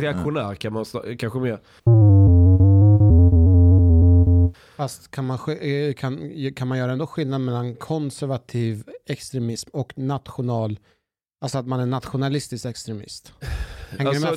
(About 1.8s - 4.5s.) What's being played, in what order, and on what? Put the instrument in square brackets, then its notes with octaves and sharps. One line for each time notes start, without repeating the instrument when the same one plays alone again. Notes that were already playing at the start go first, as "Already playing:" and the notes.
[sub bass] A#2
A2
G#2
G2
F2
F#2
F#2
G2
G#2
G#2
E2
F2
F2
E2
F#2
F2
F#2
F2
E2
F2
F2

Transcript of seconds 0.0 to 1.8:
ja, reaktionär kan man kanske mer.